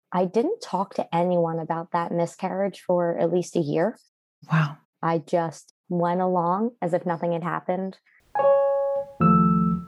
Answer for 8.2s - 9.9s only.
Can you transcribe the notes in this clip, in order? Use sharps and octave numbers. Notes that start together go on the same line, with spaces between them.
C#5 G#5
D#2 F3 A3 E6